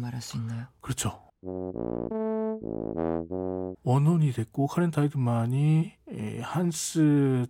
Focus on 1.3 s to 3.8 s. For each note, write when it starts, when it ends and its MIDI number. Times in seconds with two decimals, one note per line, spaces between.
1.43 1.71 42
1.74 2.08 34
2.11 2.55 57
2.61 2.92 33
2.95 3.20 40
3.30 3.69 42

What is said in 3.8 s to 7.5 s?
원혼이 됐고 카렌 타이드만이 한스